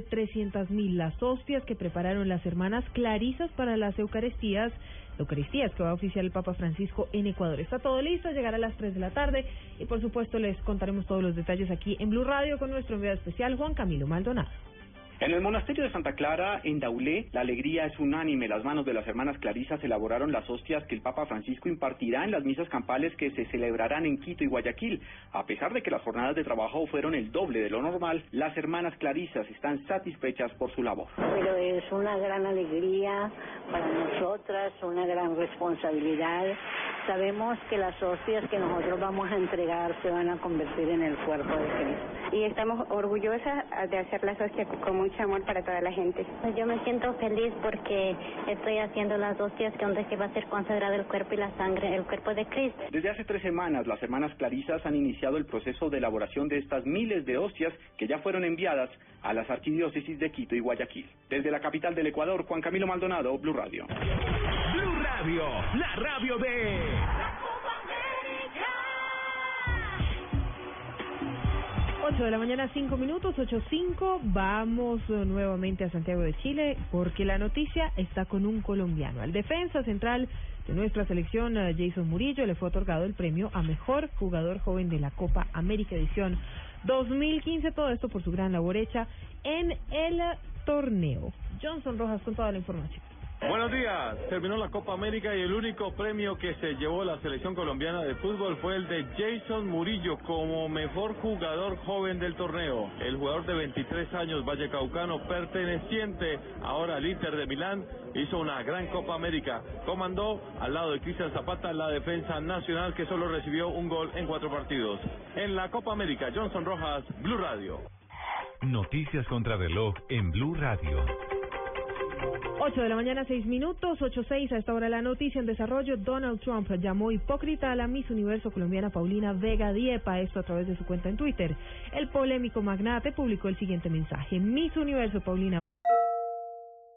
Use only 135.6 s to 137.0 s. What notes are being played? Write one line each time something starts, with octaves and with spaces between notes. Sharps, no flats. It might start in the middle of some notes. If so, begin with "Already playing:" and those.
A#4 F5